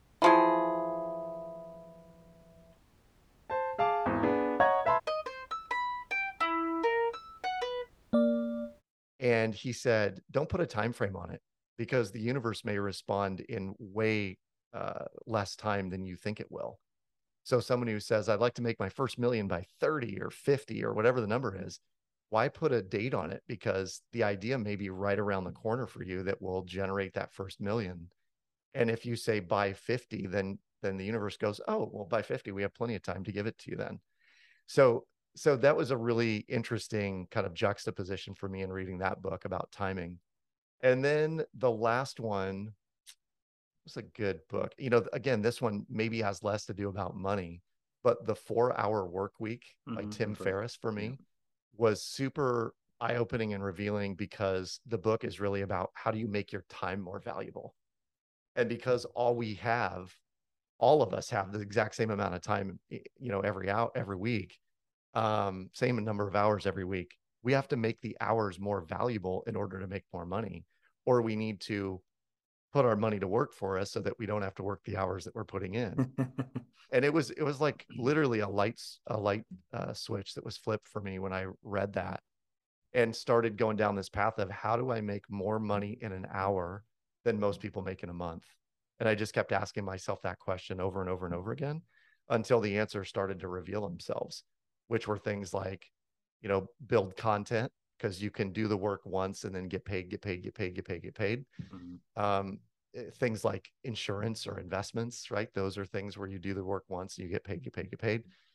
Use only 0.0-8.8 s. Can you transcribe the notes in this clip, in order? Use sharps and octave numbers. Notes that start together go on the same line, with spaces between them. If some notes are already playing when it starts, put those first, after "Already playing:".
E3 F3 G#4
C5 A5
G#4 F5 A5 D6
G#1 E2
B3 D4 G#4
C#5 D#5 F#5 A#5 C#6 G#6
B4 E5 A5 B5 C6
D#5
C5
E6
B5
G5
E4
A#4
E6
F#5
B4
A#3 D5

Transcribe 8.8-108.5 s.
and he said don't put a time frame on it because the universe may respond in way uh, less time than you think it will so someone who says, I'd like to make my first million by 30 or 50 or whatever the number is, why put a date on it? Because the idea may be right around the corner for you that will generate that first million. And if you say by 50, then then the universe goes, oh, well, by 50, we have plenty of time to give it to you then. So so that was a really interesting kind of juxtaposition for me in reading that book about timing. And then the last one was a good book. You know, again, this one maybe has less to do about money, but the four hour work week mm-hmm. by Tim. Ferriss for me was super eye opening and revealing because the book is really about how do you make your time more valuable. And because all we have, all of us have the exact same amount of time, you know, every out every week, um, same number of hours every week. We have to make the hours more valuable in order to make more money, or we need to put our money to work for us so that we don't have to work the hours that we're putting in. and it was it was like literally a light a light uh, switch that was flipped for me when I read that and started going down this path of how do I make more money in an hour than most people make in a month. And I just kept asking myself that question over and over and over again until the answers started to reveal themselves, which were things like, you know, build content because you can do the work once and then get paid, get paid, get paid, get paid, get paid. Mm-hmm. Um, eh, things like insurance or investments, right? Those are things where you do the work once and you get paid, get paid, get paid.